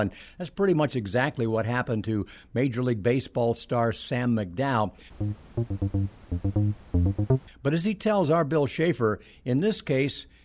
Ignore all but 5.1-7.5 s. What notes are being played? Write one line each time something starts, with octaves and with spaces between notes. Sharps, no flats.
G#2
A#2
G2
G2
G2
F2
G2
G#2
F2
G2
G#2
C3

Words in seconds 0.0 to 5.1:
And that's pretty much exactly what happened to Major League Baseball star Sam McDowell.